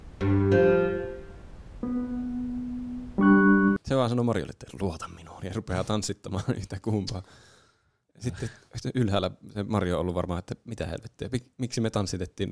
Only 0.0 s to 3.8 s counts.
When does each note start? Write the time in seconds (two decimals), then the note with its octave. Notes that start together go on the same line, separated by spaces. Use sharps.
0.21 G2
0.52 F3
1.83 B3
3.18 G3 D4 C#6 F#6